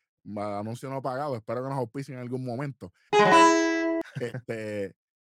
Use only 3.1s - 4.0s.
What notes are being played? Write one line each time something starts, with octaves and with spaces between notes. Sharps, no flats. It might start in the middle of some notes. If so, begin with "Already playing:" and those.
G#4
G#3
F#3
E4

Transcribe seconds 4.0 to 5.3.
Este,